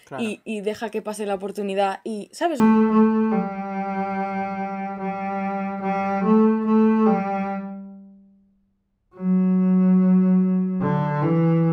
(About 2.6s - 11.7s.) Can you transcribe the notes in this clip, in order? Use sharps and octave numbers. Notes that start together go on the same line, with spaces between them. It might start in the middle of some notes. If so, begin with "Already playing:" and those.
Already playing: A3
A3
G3
G3
G3
A3
A3
G3
F#3
D3
E3